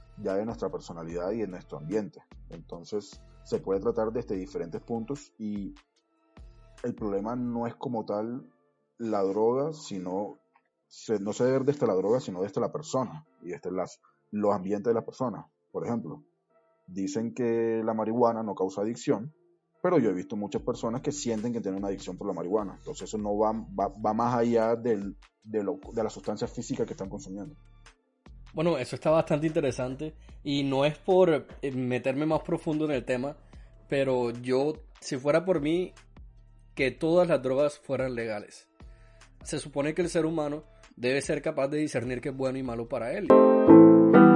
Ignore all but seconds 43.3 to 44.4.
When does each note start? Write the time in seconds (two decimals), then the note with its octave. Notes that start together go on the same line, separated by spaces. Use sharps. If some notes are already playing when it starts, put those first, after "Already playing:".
Already playing: A3 C4 D#4 G4
43.67 A2 E3 A3 C4
44.13 E3 G3 B3